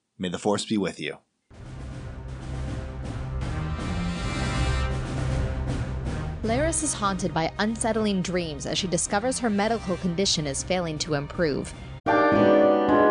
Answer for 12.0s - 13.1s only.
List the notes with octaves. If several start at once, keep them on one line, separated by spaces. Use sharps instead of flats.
D4 D#4 G4 A#4 D5 F5 G5
G#3 B3 C#4 D#4 F#4 D5
G#3 D4 F4